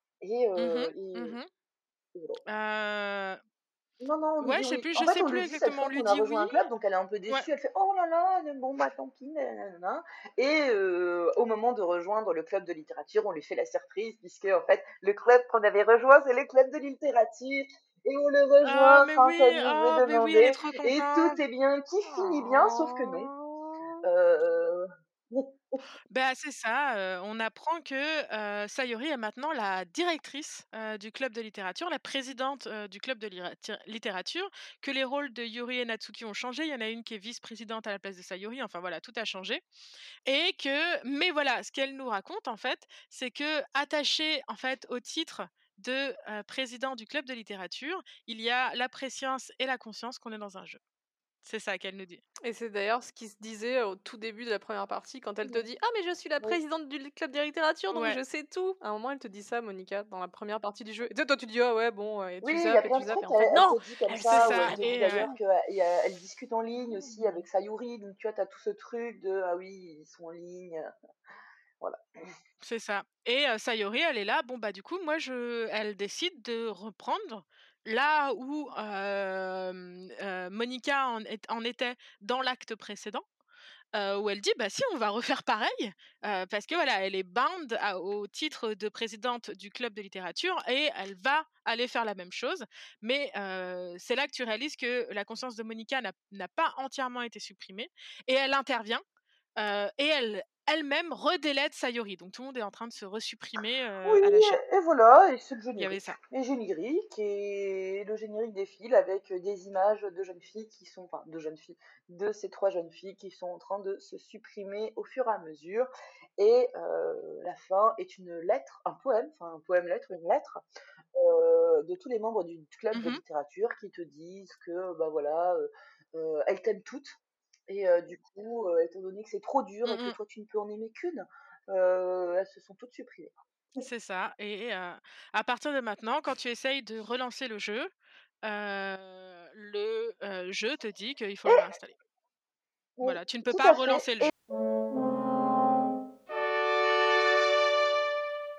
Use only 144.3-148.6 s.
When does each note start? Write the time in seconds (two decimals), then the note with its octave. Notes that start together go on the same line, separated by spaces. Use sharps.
144.51 A3 C#5
144.93 C#3 G#3 A3 C4
146.31 F#4 A4 D5